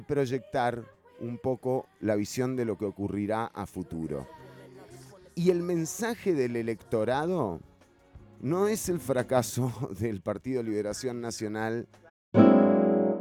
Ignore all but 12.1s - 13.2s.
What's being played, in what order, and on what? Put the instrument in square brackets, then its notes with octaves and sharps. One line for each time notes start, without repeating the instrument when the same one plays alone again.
[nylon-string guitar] F#3 G#3 A#3 C4 D4 E4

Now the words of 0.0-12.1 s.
proyectar un poco la visión de lo que ocurrirá a futuro. Y el mensaje del electorado no es el fracaso del Partido Liberación Nacional